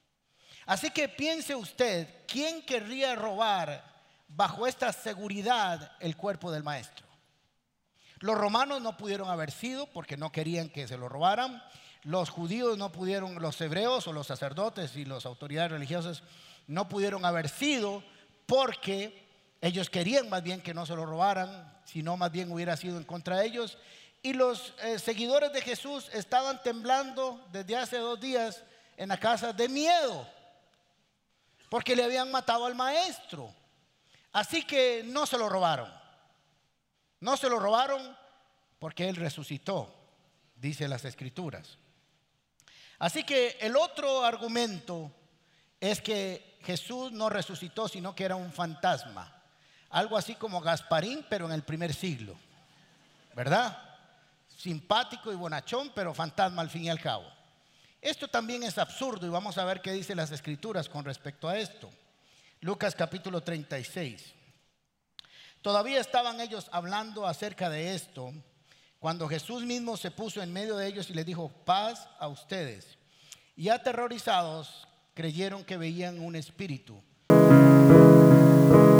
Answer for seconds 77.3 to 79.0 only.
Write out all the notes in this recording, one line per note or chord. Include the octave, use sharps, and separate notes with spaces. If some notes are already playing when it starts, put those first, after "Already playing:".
Already playing: C#3 E3 G#3
C#3
E3 G#3
C#3
E3 G#3